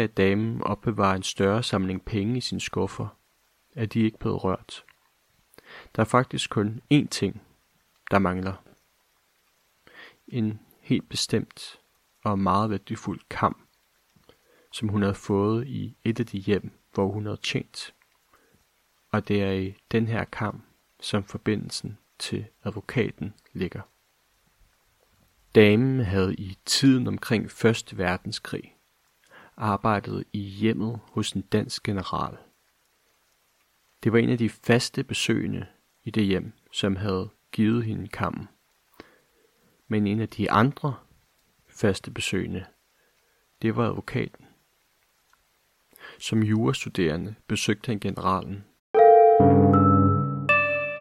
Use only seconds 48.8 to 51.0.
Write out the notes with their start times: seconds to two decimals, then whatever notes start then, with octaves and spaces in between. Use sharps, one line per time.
48.94 A4 A#4 F5 G5
49.40 G2 C#3
49.73 E6
50.49 D5 E7